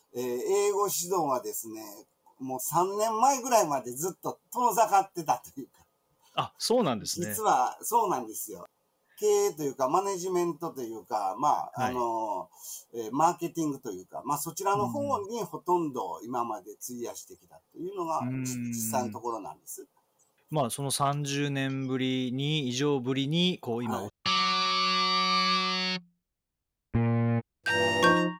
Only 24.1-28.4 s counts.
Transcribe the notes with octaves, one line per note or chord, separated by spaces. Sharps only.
F#3 D6
A#2
G2 A#2 E3 A#5 G6
F3 D#4 C#6 G6